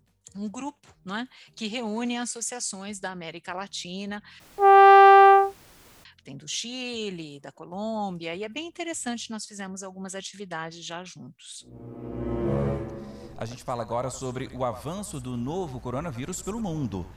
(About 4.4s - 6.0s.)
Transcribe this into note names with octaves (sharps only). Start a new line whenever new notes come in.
G4